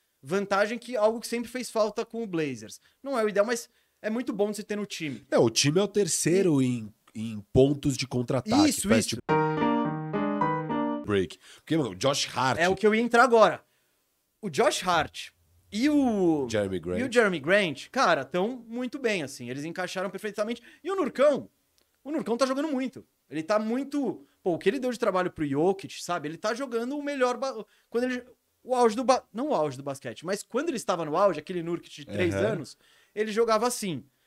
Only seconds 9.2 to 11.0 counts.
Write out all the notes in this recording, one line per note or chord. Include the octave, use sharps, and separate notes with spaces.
D#3 A#4 A#5
A#3 D4
D#3
G#3 D4
D#3 B4 B5
A#3 D4